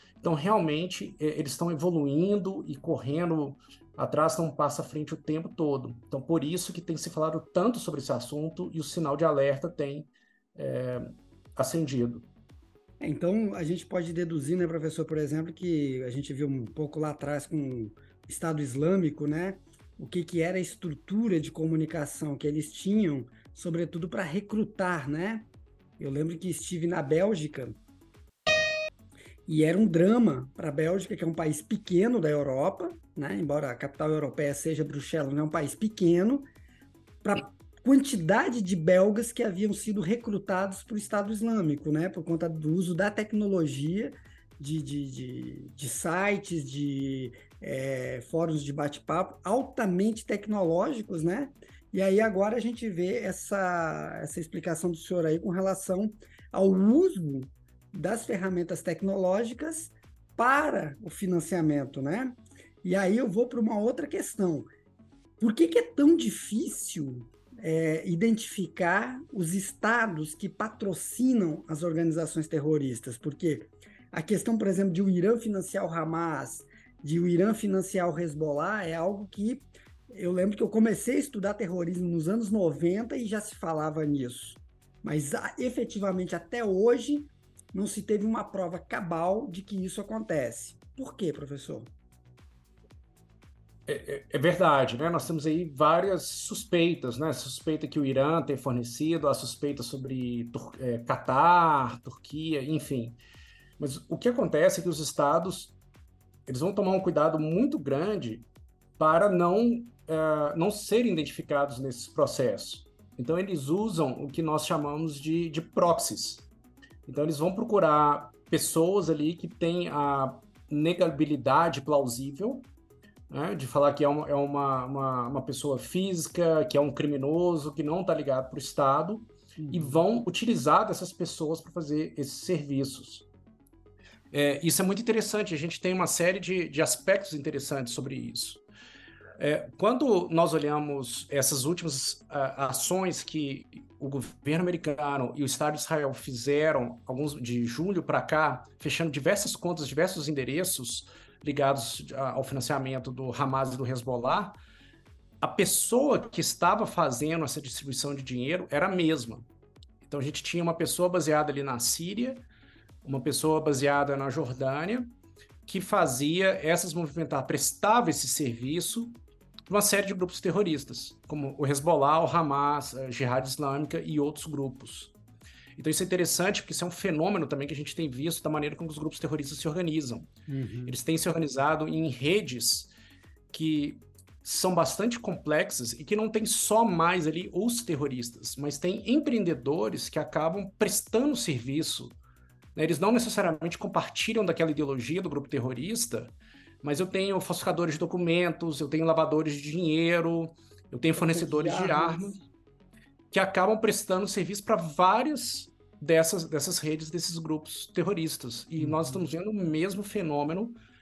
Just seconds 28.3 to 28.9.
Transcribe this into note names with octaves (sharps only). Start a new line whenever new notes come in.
D#5